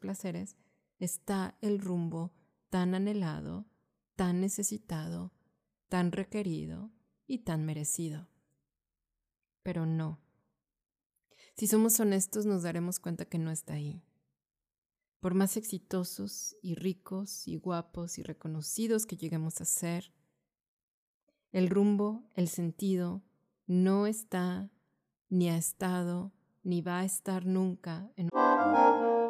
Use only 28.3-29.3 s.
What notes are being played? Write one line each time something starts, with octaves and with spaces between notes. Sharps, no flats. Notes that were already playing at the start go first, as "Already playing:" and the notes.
B3 D4 E4 G4 C5
G#2 F5
A#3 C4 D4 A#4 G#5
A#3